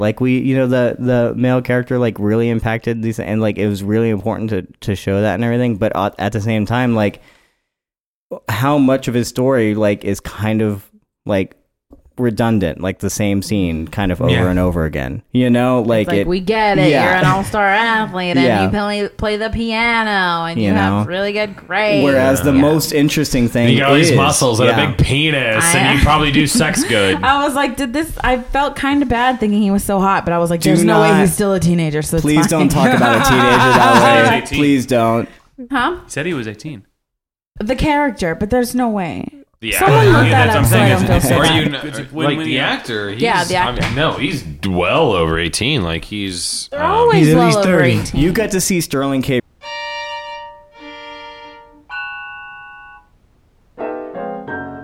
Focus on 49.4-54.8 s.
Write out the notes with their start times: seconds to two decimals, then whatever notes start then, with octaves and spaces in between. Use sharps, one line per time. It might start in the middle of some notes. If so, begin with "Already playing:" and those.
49.61 D5 A#5
50.73 D4 A#4
51.90 G#5 B5 C#6 F#6 E7 F7
53.77 B3 D#4 F4 G4 A4 E5
54.13 F3 G#3 B3 C4 C#5 F5
54.47 F#1 F#2 D3 A#5 G6